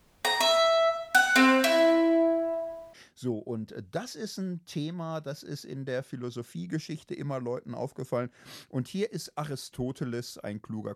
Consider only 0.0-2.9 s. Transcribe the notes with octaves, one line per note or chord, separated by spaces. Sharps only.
A#5
E5
F#5
C4
E4